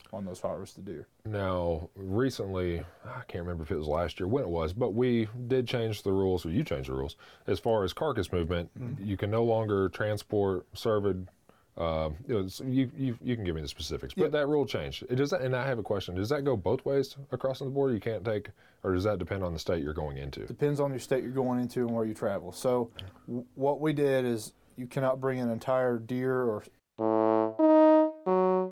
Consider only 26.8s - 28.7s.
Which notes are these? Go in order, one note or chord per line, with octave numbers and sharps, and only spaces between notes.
A2
D#4
F#3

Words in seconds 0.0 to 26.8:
on those harvested deer. Now, recently, I can't remember if it was last year when it was, but we did change the rules, or you changed the rules, as far as carcass movement. You can no longer transport cervid. Uh, you, know, you, you you can give me the specifics, but Yeah. that rule changed. It does that, and I have a question. Does that go both ways across the board? You can't take, or does that depend on the state you're going into? Depends on your state you're going into and where you travel. So, w- what we did is you cannot bring an entire deer or